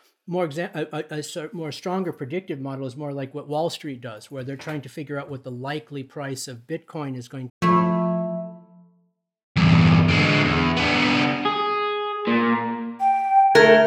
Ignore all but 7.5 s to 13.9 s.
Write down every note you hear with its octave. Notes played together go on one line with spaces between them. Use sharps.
F3 A3 E4
E2 G2
D3 G#3
E2
B3 D4
G#4
A#2
G5
A3 A#4 G#6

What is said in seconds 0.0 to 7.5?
more exa- a, a, a, more stronger predictive model is more like what Wall Street does, where they're trying to figure out what the likely price of Bitcoin is going